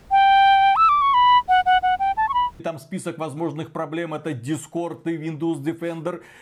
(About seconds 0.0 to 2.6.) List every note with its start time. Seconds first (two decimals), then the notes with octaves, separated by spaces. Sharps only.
0.11 G5
0.76 E6
0.89 D6
1.02 C#6
1.14 B5
1.49 F#5
1.66 F#5
1.83 F#5
2.00 G5
2.17 A5
2.29 C#6
2.34 B5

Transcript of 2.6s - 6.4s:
Там список возможных проблем. Это Discord и Windows Defender.